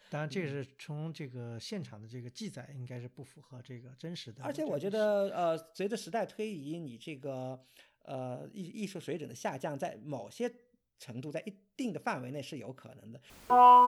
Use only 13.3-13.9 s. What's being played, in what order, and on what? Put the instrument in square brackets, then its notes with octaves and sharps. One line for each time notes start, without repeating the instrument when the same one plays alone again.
[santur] B3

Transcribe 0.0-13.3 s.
当然，这个是从这个现场的这个记载，应该是不符合这个真实的。而且我觉，得，呃，随着时代推移，你这个呃艺艺术水准的下降，在某些程度，在一定的范围内是有可能的。